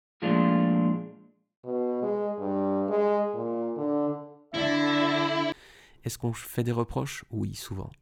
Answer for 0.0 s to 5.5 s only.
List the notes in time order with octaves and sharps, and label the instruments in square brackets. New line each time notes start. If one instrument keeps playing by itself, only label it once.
[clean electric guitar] A#2 F3 G#3 A3 D4 F4
[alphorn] B2
G#3
G2
G#3
A#2
D3
[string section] D3 [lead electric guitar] E4 [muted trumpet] E5